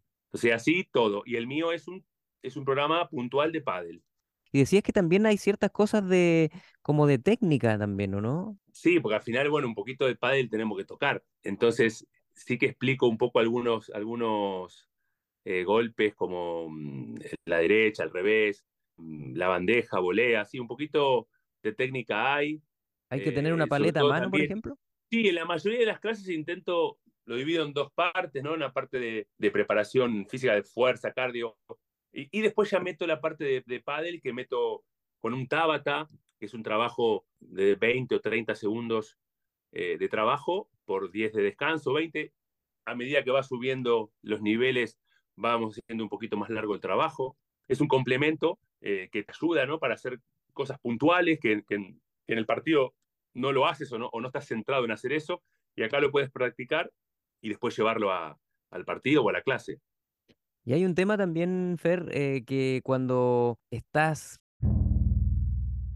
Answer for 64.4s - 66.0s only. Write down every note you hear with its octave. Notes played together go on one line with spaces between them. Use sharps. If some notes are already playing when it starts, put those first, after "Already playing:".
D#1 A#1 G2 G#3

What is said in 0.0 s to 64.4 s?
O sea, así todo. Y el mío es un, es un programa puntual de pádel. Y decías que también hay ciertas cosas de como de técnica también, ¿o no? Sí, porque al final, bueno, un poquito de pádel tenemos que tocar. Entonces, sí que explico un poco algunos, algunos eh, golpes como mm, la derecha, al revés, mm, la bandeja, volea, así un poquito de técnica hay. ¿Hay que tener una eh, paleta a mano, por ejemplo? Sí, en la mayoría de las clases intento, lo divido en dos partes, ¿no? Una parte de, preparación física, de fuerza, cardio, y, después ya meto la parte de, de pádel que meto con un tabata, que es un trabajo de 20 o 30 segundos eh, de trabajo por 10 de descanso, 20. A medida que va subiendo los niveles, vamos haciendo un poquito más largo el trabajo. Es un complemento eh, que te ayuda ¿no? para hacer cosas puntuales que, en el partido no lo haces o no, o no estás centrado en hacer eso, y acá lo puedes practicar y después llevarlo al partido o a la clase. Y hay un tema también, Fer, eh, que cuando estás